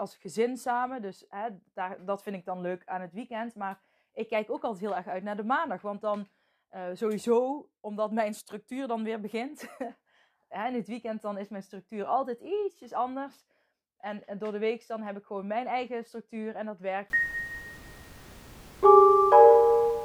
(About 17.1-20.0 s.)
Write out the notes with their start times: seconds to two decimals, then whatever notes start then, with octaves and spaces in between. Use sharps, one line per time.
17.13 A#6
18.83 G4 G#4 G#5 D6
19.32 A#4 D5 G#5 B5